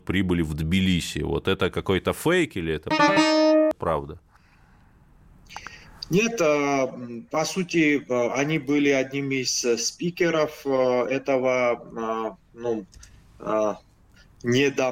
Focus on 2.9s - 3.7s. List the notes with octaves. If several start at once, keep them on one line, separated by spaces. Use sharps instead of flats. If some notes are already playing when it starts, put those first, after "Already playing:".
D#4
D4
G3
D#4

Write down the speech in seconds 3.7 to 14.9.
правда? Нет, а, по сути, а, они были одними из спикеров этого ну, не до